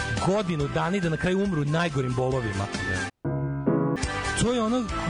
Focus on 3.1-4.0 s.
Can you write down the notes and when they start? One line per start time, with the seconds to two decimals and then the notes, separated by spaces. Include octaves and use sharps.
3.25 C#2
3.66 C#3 E3 G#3 C#4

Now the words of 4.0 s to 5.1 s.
To je ono